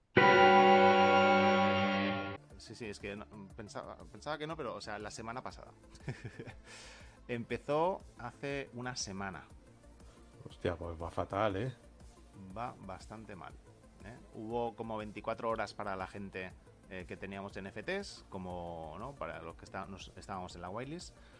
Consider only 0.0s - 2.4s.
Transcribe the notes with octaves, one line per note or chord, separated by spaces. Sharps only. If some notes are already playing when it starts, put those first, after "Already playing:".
G2 F#4 B4 C#5 G5 B5 F6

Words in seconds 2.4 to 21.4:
sí, sí, es que pensaba, pensaba que no, pero, o sea, la semana pasada. Empezó hace una semana. Hostia, pues va fatal, ¿eh? Va bastante mal. ¿eh? Hubo como 24 horas para la gente eh, que teníamos NFTs, como ¿no? para los que estábamos en la whitelist